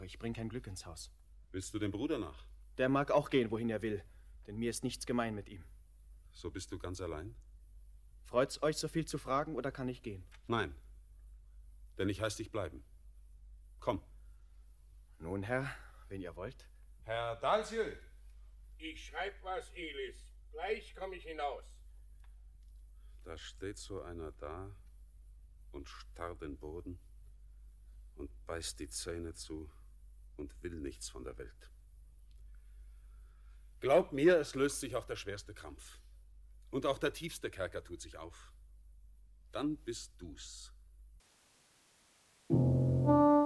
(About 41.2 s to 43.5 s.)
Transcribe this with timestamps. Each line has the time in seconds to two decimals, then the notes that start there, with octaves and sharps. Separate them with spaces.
42.50 F1 E2 E3
43.07 D4